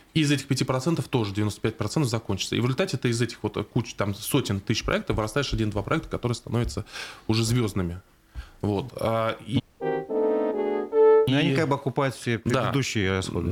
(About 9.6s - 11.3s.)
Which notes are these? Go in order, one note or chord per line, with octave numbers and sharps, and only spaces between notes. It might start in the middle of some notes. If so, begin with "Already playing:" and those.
D#3 E3 C4 F#4 G4 A#4
A3 B3 C4 D4 D#4 A4
A3 B3 D4 F#4 G#4
D4 A4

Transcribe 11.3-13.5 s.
Ну, они как бы окупают все предыдущие да, расходы.